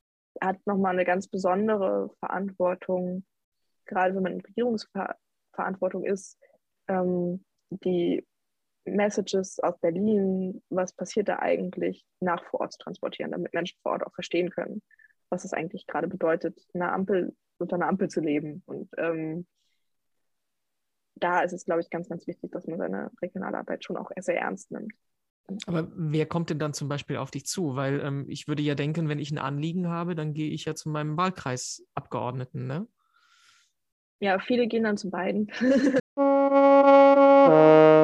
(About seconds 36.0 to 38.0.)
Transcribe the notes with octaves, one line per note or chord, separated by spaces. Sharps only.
C#4
C#4
C#4
C#4
D#3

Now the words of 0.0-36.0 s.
hat nochmal eine ganz besondere Verantwortung, gerade wenn man in Regierungsverantwortung ist, ähm, die Messages aus Berlin, was passiert da eigentlich, nach vor Ort zu transportieren, damit Menschen vor Ort auch verstehen können, was es eigentlich gerade bedeutet, eine Ampel, unter einer Ampel zu leben. Und ähm, da ist es, glaube ich, ganz, ganz wichtig, dass man seine regionale Arbeit schon auch sehr ernst nimmt. Aber wer kommt denn dann zum Beispiel auf dich zu? Weil ähm, ich würde ja denken, wenn ich ein Anliegen habe, dann gehe ich ja zu meinem Wahlkreisabgeordneten, ne? Ja, viele gehen dann zu beiden.